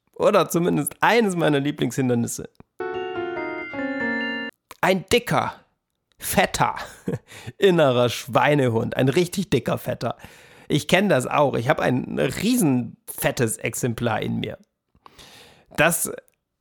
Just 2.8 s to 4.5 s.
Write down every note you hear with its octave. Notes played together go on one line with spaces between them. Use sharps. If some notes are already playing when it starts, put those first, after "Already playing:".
Already playing: F4 F#4 A4 F#6
F#4 F7
F4 F6
D#4 C7
C7
C#4
C4 A6
A#3 A6
F7